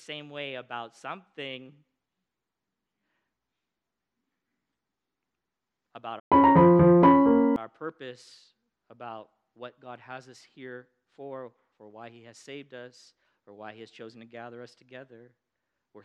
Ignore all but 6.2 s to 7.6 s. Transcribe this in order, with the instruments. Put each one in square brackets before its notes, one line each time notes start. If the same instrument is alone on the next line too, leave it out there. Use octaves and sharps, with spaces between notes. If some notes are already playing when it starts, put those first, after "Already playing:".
[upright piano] C#4 B5
A#5
F3 B5
F3
C#4 B5
A#3